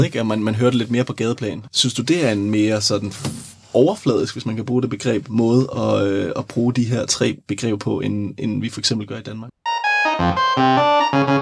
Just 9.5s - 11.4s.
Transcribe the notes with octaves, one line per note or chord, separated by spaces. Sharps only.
A#5
G#5
D#4
F2
C5
C3
D4
A#5
C#3
C#3